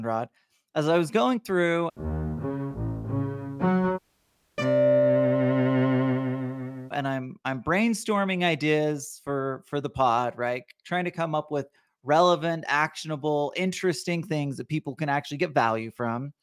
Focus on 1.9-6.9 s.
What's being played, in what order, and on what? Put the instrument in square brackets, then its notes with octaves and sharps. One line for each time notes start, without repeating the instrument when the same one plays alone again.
[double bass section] D#2
C#3
A1
C#3
F#3
[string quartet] C3 [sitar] D5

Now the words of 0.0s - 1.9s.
Rod. As I was going through